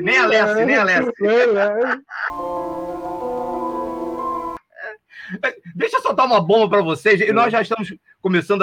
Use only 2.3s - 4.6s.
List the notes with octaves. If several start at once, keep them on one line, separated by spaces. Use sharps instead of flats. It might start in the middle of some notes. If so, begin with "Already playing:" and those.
Already playing: D4 F4 C6
F3
E4
F3
F3
F3
B3
F3
E4
A3
A3
E4
E4 C6
E4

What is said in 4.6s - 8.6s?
Deixa eu soltar uma bomba para vocês. E nós já estamos começando